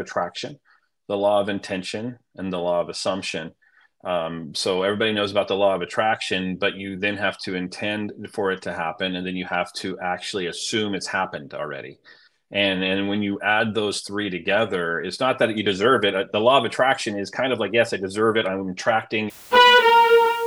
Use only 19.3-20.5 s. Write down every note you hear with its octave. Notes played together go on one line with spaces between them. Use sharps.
B4
A#4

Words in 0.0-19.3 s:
attraction, the law of intention, and the law of assumption. Um, so everybody knows about the law of attraction, but you then have to intend for it to happen, and then you have to actually assume it's happened already. And and when you add those three together, it's not that you deserve it. The law of attraction is kind of like, yes, I deserve it. I'm attracting.